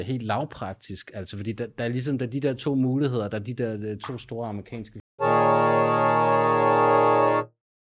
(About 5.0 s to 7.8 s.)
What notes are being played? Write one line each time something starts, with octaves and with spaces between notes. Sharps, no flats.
A#2 D#3 G#4 A#4 C#5 A5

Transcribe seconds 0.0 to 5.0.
helt lavpraktisk altså fordi der, der er ligesom der er de der to muligheder der er de der de to store amerikanske